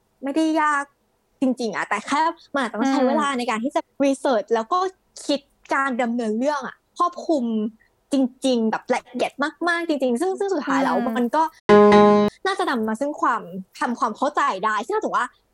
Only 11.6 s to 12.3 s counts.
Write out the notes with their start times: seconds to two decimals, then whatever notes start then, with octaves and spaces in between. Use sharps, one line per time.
11.69 G#3
11.92 G#3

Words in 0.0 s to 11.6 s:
ไม่ได้ยากจริง ๆ อะ แต่แค่มันอาจจะต้องใช้อืมเวลาในการที่จะรีเสิร์ชแล้วก็คิดการดำเนินเรื่องอะค รอบคลุมจริง ๆ แบบละเอียดมากๆจริง ๆ ซึ่งซึ่งสุดท้ายแล้วอืมมันก็